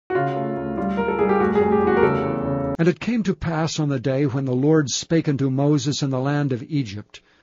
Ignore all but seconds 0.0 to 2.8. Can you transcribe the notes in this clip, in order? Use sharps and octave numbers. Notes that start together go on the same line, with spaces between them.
F#4
C#3 F4
A3
D2
G3 F4
G3 A#4
A4
G3 G#4
G4
F1 F#4
G#4
F1
G4
E2
F#4
A#4
C#3 A4
E2
C#3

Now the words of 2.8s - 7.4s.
And it came to pass on the day when the Lord spake unto Moses in the land of Egypt,